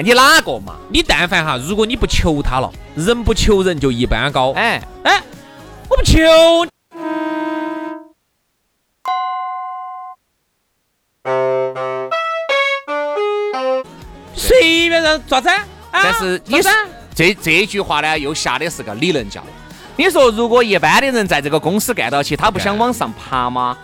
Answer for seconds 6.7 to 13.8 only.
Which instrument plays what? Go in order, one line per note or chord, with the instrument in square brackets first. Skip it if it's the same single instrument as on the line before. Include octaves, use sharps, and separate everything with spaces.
[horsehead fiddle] D#4 E4
[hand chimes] F#5 C6
[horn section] C3
C3
E5
C#5
D4
G#4
C4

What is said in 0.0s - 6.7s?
你哪个嘛？你但凡哈，如果你不求他了，人不求人就一般高。哎，哎，我不求，